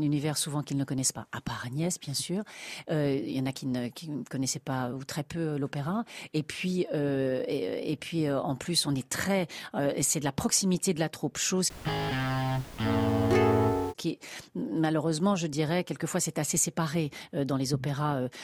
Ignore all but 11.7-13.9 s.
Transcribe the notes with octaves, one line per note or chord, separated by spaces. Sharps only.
D#3 G#4
C3
F#2 A2
F#4 G#4 A4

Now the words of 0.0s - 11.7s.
univers souvent qu'ils ne connaissent pas, à part Agnès, bien sûr. Euh, Il y en a qui ne, qui ne connaissaient pas ou très peu l'opéra. Et puis, euh, et, et puis euh, en plus, on est très, euh, et c'est de la proximité de la troupe, chose